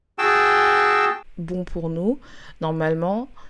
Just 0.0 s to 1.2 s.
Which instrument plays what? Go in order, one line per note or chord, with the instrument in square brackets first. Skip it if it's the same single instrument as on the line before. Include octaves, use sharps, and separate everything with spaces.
[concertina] F#4 G#4 G5 A5 E6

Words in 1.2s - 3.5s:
bon pour nous, normalement.